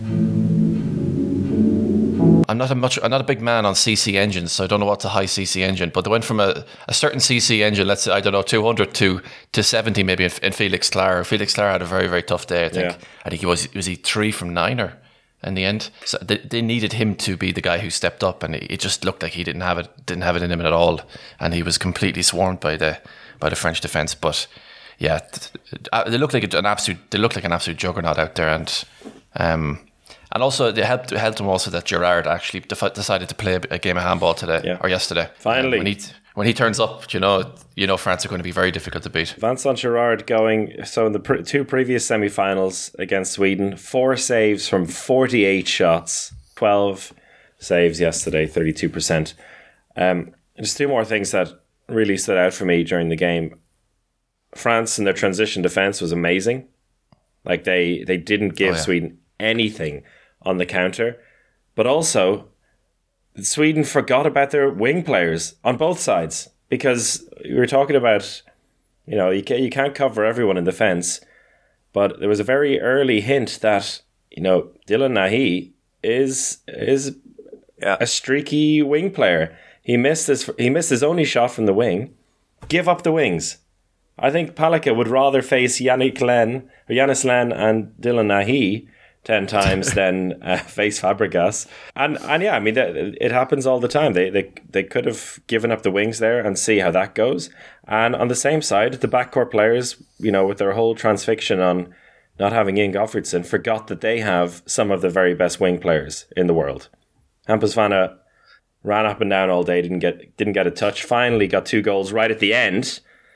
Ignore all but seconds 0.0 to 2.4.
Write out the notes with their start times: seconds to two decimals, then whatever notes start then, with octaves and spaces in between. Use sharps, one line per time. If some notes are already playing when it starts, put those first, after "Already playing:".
Already playing: A2
0.09 E3 A3
0.27 A2
0.44 E3 A3
0.62 F#2
0.79 C#3 F#3 C#4
0.97 F#2
1.14 C#3 F#3 C#4
1.32 G2
1.49 F#3 A3 D4
1.67 G2
1.84 F#3 A3 D4
2.02 F#2
2.19 E3 A3 C#4 F#4